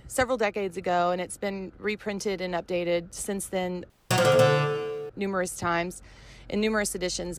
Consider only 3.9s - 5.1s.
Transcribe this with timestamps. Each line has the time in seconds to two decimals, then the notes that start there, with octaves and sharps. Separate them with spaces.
4.11 F#3
4.18 F3
4.25 D3
4.32 E2
4.39 D3